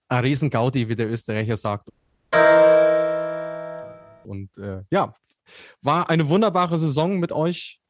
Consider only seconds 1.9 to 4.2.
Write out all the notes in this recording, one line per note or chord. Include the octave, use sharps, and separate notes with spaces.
E3 D#4 E4 A#4 C5